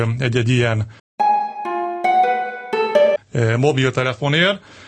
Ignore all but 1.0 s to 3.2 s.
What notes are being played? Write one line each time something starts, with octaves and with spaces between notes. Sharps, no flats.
G#5
F4
F#5
B4
A4
D5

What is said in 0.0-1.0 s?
egy-egy ilyen